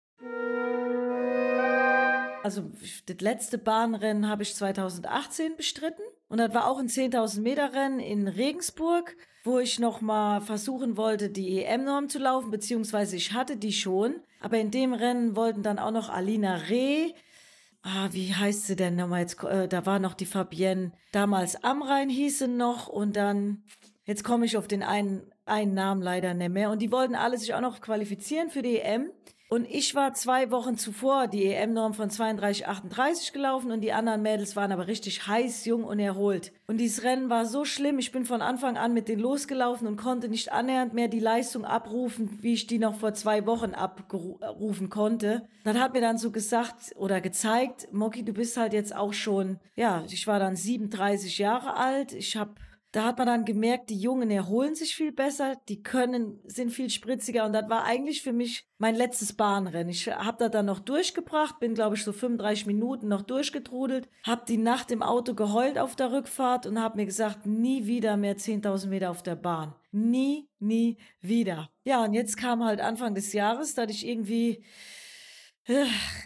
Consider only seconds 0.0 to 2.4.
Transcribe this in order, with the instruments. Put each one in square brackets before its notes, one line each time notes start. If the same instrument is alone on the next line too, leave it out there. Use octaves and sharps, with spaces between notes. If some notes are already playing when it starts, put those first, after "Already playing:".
[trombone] B3 [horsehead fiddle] A#4
[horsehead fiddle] C5 D#5
[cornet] G5